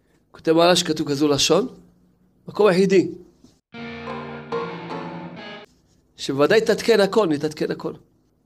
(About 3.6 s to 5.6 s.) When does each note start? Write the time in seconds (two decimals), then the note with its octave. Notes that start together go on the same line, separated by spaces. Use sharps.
3.74 D3 A#3
4.07 G3 C5
4.52 E3 F3 D4 F#4 A#4 C5
4.90 B3 C#4 A4
5.36 A3 G#4